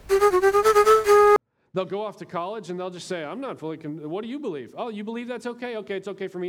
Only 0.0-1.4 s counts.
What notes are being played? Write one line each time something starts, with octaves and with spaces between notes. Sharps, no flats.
G4
G#4
F#4
G4
G#4
A4
G#4
A4
G#4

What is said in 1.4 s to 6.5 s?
They'll go off to college and they'll just say, I'm not fully convinced. What do you believe? Oh, you believe that's okay? Okay, it's okay for me